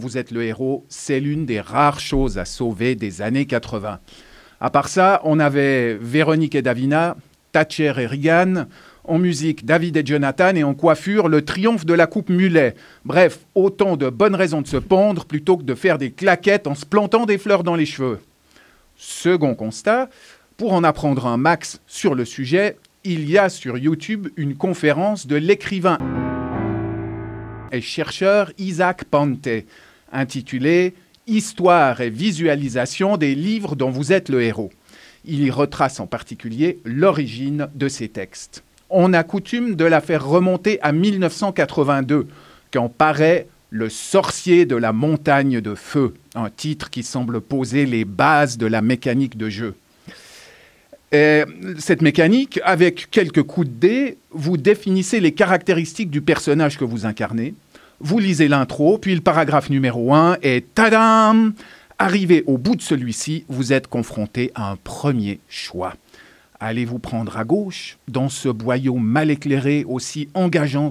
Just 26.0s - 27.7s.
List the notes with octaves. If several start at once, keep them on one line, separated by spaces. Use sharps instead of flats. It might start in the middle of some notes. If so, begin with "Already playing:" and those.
Already playing: E2 C3 E3 G3 C4
B2 B3
A1 A2 E3 G3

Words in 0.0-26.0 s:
vous êtes le héros, c'est l'une des rares choses à sauver des années 80. À part ça, on avait Véronique et Davina, Thatcher et Reagan, en musique David et Jonathan et en coiffure le triomphe de la coupe mulet. Bref, autant de bonnes raisons de se pendre plutôt que de faire des claquettes en se plantant des fleurs dans les cheveux. Second constat, pour en apprendre un max sur le sujet, il y a sur YouTube une conférence de l'écrivain